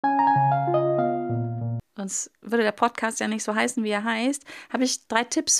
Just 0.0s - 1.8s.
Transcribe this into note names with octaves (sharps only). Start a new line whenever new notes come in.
C#4 G#5
A#5
G#5
C#3
F5
F4
D#5
B3 F5
A#2
A#2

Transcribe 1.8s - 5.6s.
sonst würde der Podcast ja nicht so heißen, wie er heißt, habe ich drei Tipps